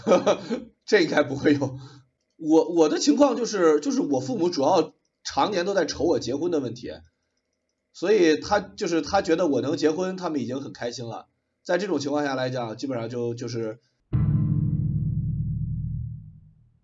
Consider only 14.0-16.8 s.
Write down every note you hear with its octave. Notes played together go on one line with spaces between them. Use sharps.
D#1 G#2 D3 E3